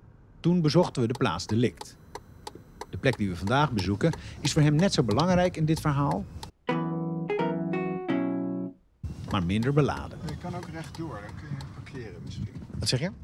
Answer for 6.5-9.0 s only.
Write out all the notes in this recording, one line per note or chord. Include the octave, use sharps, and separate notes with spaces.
F#2 E3 B3 B4
G#4
F#2 E3 B3 A#4
F#4
B2 F#3 C#4 E4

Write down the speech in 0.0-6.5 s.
Toen bezochten we de plaats delict. De plek die we vandaag bezoeken is voor hem net zo belangrijk in dit verhaal,